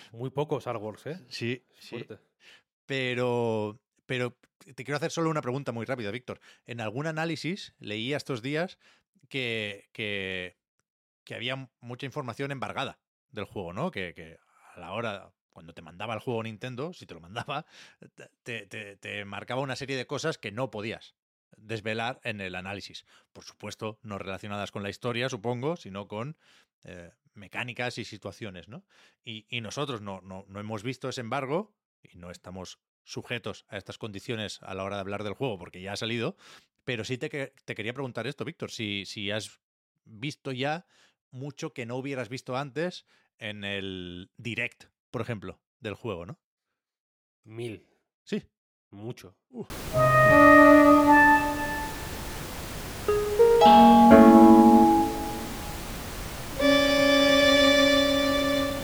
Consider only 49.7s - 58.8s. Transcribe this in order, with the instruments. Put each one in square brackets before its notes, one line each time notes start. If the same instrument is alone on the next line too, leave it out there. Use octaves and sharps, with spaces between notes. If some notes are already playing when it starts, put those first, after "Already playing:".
[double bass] C3 [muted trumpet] D#5
[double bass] D4
[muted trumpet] A5
[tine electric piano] G#4
[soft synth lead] A#4
[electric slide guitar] A#3 E5 [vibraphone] G#5
[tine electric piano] A3 C#4 [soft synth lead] E4
[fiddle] C#4 D5